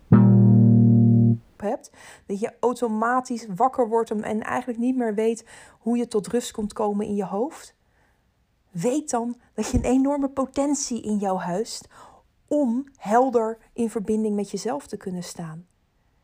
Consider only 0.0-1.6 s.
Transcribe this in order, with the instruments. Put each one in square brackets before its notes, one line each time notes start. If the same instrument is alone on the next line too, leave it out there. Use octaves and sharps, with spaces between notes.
[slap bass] A#2 G3 A#3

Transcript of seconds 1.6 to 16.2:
hebt? Dat je automatisch wakker wordt en eigenlijk niet meer weet hoe je tot rust kunt komen in je hoofd? Weet dan dat je een enorme potentie in jou huist om helder in verbinding met jezelf te kunnen staan.